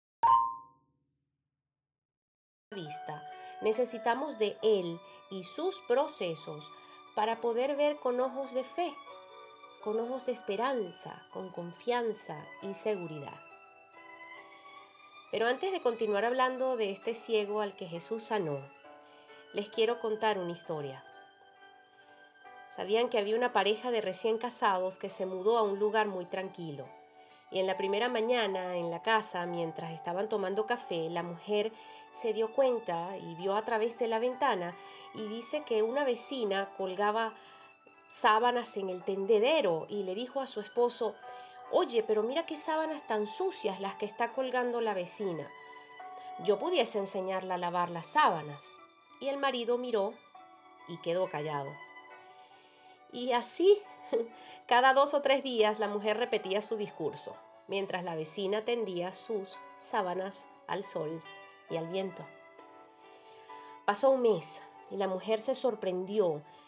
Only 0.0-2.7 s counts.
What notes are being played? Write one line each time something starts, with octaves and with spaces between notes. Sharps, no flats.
A#5 C6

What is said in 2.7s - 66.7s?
vista, necesitamos de Él y sus procesos para poder ver con ojos de fe con ojos de esperanza, con confianza y seguridad. Pero antes de continuar hablando de este ciego al que Jesús sanó, les quiero contar una historia. Sabían que había una pareja de recién casados que se mudó a un lugar muy tranquilo. Y en la primera mañana, en la casa, mientras estaban tomando café, la mujer se dio cuenta y vio a través de la ventana y dice que una vecina colgaba sábanas en el tendedero y le dijo a su esposo, Oye, pero mira qué sábanas tan sucias las que está colgando la vecina. Yo pudiese enseñarla a lavar las sábanas. Y el marido miró y quedó callado. Y así, cada dos o tres días la mujer repetía su discurso, mientras la vecina tendía sus sábanas al sol y al viento. Pasó un mes y la mujer se sorprendió